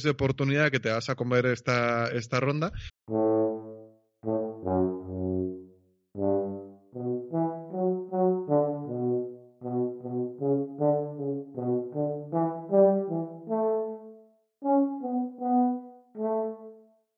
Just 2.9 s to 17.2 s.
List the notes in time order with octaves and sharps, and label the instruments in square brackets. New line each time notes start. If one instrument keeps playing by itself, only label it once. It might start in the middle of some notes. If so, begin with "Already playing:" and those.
[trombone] A2
A2
F#2
F#2
G2
B2
E3
F#3
F#3
D3
B2
B2
B2
C#3
D3
C#3
B2
D3
E3
G3
E3
A3
C#4
B3
B3
A3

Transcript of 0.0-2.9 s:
de oportunidad que te vas a comer esta, esta ronda.